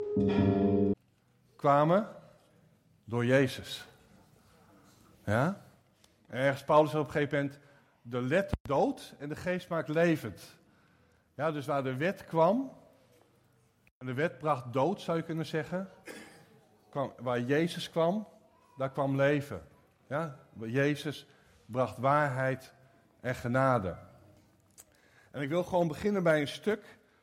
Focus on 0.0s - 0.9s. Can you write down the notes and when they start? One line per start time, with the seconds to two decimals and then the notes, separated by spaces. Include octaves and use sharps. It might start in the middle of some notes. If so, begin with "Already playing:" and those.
Already playing: G#4
0.16 G2
0.38 G2
0.61 G#3